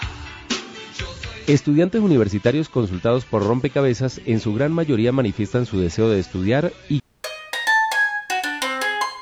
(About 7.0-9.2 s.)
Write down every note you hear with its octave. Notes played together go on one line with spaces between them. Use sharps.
D#5
A#5
A5
G#5
F#4
D4
C4
G#4
C6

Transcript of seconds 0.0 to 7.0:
Estudiantes universitarios consultados por Rompecabezas en su gran mayoría manifiestan su deseo de estudiar y